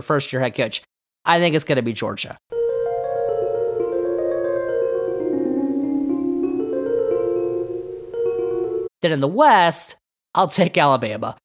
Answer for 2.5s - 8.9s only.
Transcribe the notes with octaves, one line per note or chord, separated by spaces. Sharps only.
A#4
C5
F5
C#5
A#4
A4
F#4
A#4
A4
F4
C5
C#5
D#5
C#5
C5
C5
A#4
F#4
F#4
F4
D#4
C#4
C4
C#4
D#4
F4
F#4
A4
C5
A#4
A4
F4
F#4
A#4
F#4
F4
F#4
A4